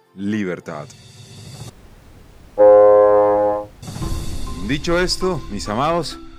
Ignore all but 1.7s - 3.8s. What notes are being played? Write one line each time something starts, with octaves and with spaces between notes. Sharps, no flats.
G#2